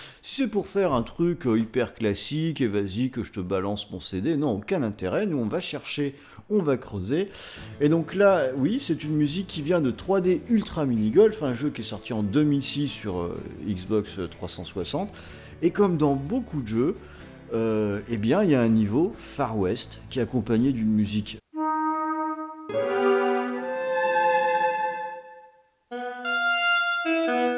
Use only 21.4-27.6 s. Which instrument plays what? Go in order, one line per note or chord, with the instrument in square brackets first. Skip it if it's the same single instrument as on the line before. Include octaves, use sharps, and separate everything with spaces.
[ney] D#4
[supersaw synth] B3 G4 F6 [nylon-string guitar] G#4 C#5
[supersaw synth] B3
[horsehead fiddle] C5 A5
[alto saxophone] B3
F5
E4
B3